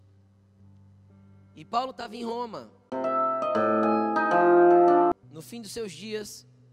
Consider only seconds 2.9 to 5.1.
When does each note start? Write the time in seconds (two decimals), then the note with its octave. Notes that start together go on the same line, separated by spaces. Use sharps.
2.92 C3
3.04 E5
3.42 D#5
3.55 A2
3.83 G#5
4.16 D#4
4.31 F3
4.70 A4
4.88 D4